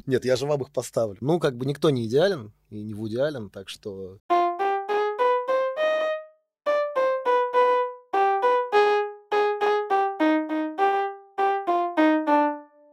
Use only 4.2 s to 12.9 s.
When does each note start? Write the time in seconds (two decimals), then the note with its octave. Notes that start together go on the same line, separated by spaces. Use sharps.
4.30 F4
4.59 G4
4.89 G#4
5.19 B4
5.48 C5
5.78 D#5
6.66 D5
6.96 C5
7.25 B4
7.54 B4
8.14 G4
8.43 B4
8.73 G#4
9.32 G#4
9.61 G#4
9.90 G4
10.20 D#4
10.50 D#4
10.79 G4
11.38 G4
11.67 F4
11.97 D#4
12.27 D4